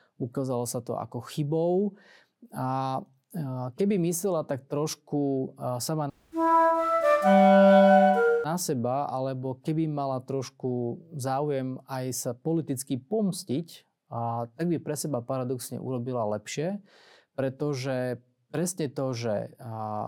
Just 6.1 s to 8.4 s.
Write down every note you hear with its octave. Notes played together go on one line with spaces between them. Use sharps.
E4
E5
D5
G3 F#5
A#4